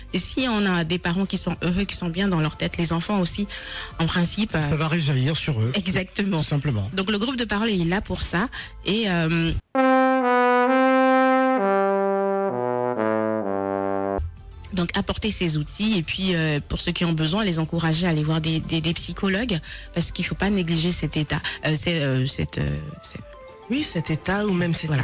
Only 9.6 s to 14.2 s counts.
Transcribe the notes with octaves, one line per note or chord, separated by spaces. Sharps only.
C4
B3
C4
G3
B2
A2
G2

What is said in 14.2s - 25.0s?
donc apporter ces outils et puis euh, pour ceux qui ont besoin, les encourager à aller voir des, des, des psychologues parce qu'il faut pas négliger cet état, euh, c'est, euh, cette, euh, cette- Oui, cet état ou même cette Voilà.